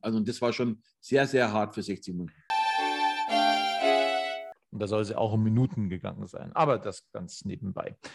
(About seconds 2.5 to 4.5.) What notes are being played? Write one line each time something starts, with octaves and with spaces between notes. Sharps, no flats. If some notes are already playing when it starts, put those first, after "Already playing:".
Already playing: G5 A5
D4 F#4 A4
A3 D4 G4 F5 G5
C#4 F4 G#4 E5 F#5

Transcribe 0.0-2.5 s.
Also das war schon sehr, sehr hart für 60 Minuten.